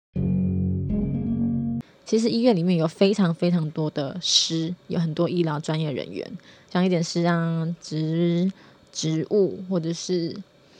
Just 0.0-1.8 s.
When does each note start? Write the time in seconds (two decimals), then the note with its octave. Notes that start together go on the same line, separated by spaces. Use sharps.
0.16 F#1 F#2 C#3 F#3
0.89 F#1 F#2 C#3 G#3
1.02 A#3
1.14 A#3
1.26 A#3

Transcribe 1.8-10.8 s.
其实医院里面有非常非常多的师，有很多医疗专业人员，像一检师啊、职职务或者是